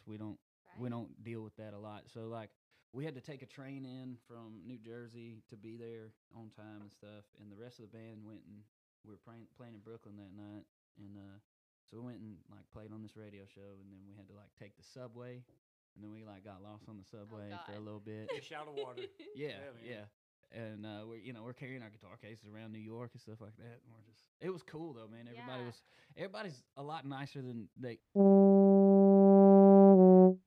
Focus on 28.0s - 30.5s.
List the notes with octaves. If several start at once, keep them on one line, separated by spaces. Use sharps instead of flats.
G3
F#3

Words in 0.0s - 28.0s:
We don't we don't deal with that a lot. So like we had to take a train in from New Jersey to be there on time and stuff. And the rest of the band went and we were playing playing in Brooklyn that night. And uh so we went and like played on this radio show and then we had to like take the subway and then we like got lost on the subway for a little bit. Fish out of water. yeah, Yeah, yeah. And uh, we're you know we're carrying our guitar cases around New York and stuff like that. And we're just it was cool though, man. Everybody Yeah. was everybody's a lot nicer than they.